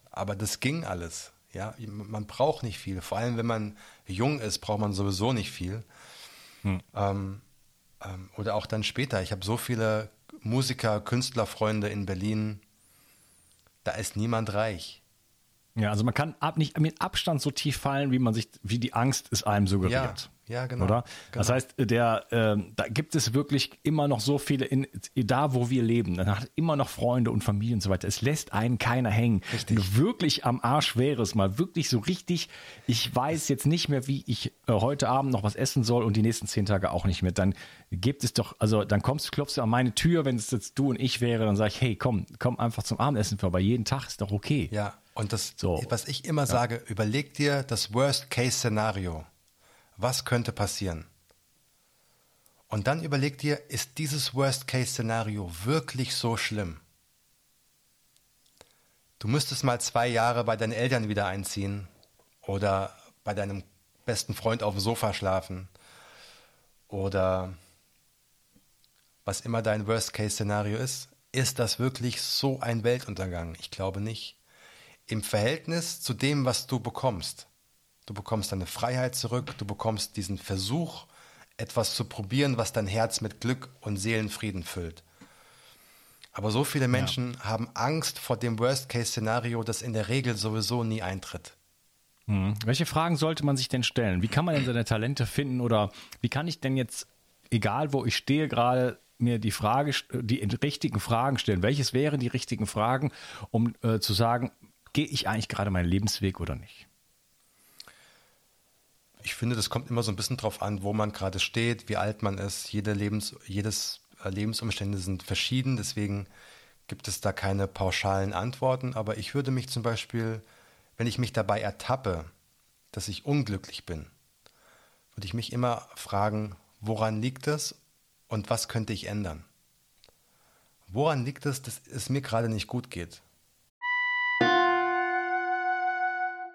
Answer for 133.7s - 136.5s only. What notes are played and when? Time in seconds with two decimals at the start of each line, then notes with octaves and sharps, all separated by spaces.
133.83 B5
134.41 F4 F#5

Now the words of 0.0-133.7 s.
Aber das ging alles. Ja, man braucht nicht viel. Vor allem, wenn man jung ist, braucht man sowieso nicht viel. Hm. Ähm, ähm, oder auch dann später. Ich habe so viele Musiker, Künstlerfreunde in Berlin. Da ist niemand reich. Ja, also man kann ab, nicht mit Abstand so tief fallen, wie man sich, wie die Angst es einem suggeriert. Ja, genau. Oder? Genau. Das heißt, der, äh, da gibt es wirklich immer noch so viele, in, da wo wir leben, dann hat immer noch Freunde und Familie und so weiter. Es lässt einen keiner hängen. Richtig. Wenn du wirklich am Arsch wärst, mal wirklich so richtig, ich weiß jetzt nicht mehr, wie ich äh, heute Abend noch was essen soll und die nächsten zehn Tage auch nicht mehr, dann gibt es doch, also dann kommst, klopfst du an meine Tür, wenn es jetzt du und ich wäre, dann sage ich, hey, komm, komm einfach zum Abendessen vorbei. Jeden Tag ist doch okay. Ja. Und das, so. was ich immer ja. sage, überleg dir das Worst-Case-Szenario. Was könnte passieren? Und dann überleg dir, ist dieses Worst-Case-Szenario wirklich so schlimm? Du müsstest mal zwei Jahre bei deinen Eltern wieder einziehen oder bei deinem besten Freund auf dem Sofa schlafen oder was immer dein Worst-Case-Szenario ist. Ist das wirklich so ein Weltuntergang? Ich glaube nicht im Verhältnis zu dem, was du bekommst. Du bekommst deine Freiheit zurück, du bekommst diesen Versuch, etwas zu probieren, was dein Herz mit Glück und Seelenfrieden füllt. Aber so viele Menschen ja. haben Angst vor dem Worst-Case-Szenario, das in der Regel sowieso nie eintritt. Hm. Welche Fragen sollte man sich denn stellen? Wie kann man denn seine Talente finden oder wie kann ich denn jetzt, egal wo ich stehe, gerade mir die Frage, die richtigen Fragen stellen? Welches wären die richtigen Fragen, um äh, zu sagen, gehe ich eigentlich gerade meinen Lebensweg oder nicht? Ich finde, das kommt immer so ein bisschen drauf an, wo man gerade steht, wie alt man ist. Jede Lebens, jedes äh, Lebensumstände sind verschieden, deswegen gibt es da keine pauschalen Antworten. Aber ich würde mich zum Beispiel, wenn ich mich dabei ertappe, dass ich unglücklich bin, würde ich mich immer fragen, woran liegt es und was könnte ich ändern? Woran liegt es, dass es mir gerade nicht gut geht?